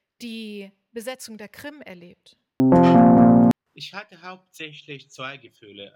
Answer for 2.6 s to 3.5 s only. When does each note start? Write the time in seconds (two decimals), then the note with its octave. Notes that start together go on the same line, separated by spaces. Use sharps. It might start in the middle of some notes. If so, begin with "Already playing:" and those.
Already playing: C3
2.72 F3
2.94 A#2
3.17 A#2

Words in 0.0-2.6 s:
die Besetzung der Krim erlebt?